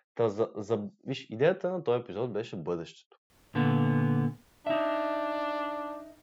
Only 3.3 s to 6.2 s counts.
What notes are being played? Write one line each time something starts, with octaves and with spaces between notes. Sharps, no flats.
A#2 D3 B3
D4 D#4 E5